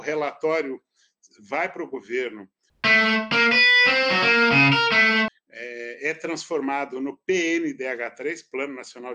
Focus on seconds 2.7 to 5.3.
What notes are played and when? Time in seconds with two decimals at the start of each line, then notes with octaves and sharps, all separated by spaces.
2.85 A3
3.32 A#3
3.52 B4
3.87 C4
4.10 F#3
4.22 A#3
4.52 C#3
4.73 A#4
4.92 A3